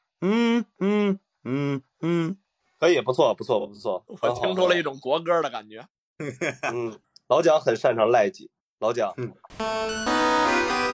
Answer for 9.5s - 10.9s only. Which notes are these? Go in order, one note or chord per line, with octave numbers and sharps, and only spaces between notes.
A3
F#6
B3 C#4 D#4
F4 G4 B4
B3 G4 D#6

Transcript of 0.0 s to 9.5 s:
嗯嗯嗯嗯，可以，不错不错不错，我听出了一种国歌的感觉。嗯，老蒋很擅长赖叽，老蒋，嗯，